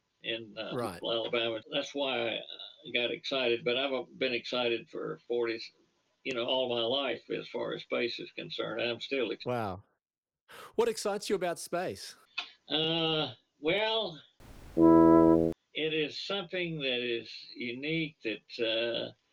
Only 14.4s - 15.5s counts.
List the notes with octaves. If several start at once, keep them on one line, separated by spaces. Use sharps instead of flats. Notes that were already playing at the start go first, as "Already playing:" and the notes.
E2 E4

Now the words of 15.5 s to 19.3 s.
it is something that is unique that uh,